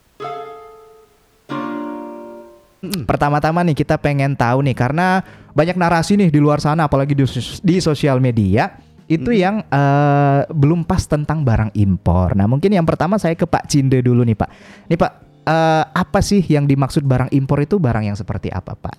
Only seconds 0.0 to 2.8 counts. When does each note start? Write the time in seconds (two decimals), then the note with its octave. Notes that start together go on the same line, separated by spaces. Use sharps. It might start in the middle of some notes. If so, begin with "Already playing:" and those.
0.20 G#4 A4 F5
1.49 G3 A#3 D4 F4 C#5